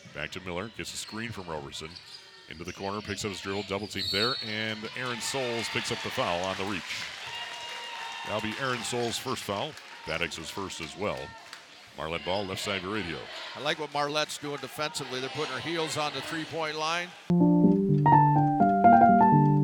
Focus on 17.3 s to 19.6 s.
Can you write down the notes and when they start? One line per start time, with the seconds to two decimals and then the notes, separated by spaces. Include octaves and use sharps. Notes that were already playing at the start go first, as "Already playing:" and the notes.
Already playing: F3
17.40 D4
17.64 G3
17.89 D3
18.06 A#5
18.12 D3 A5
18.36 D4 G5
18.60 G3 F5
18.84 A#3 F5
18.93 G5
19.01 F5
19.09 G3
19.21 A5
19.32 D3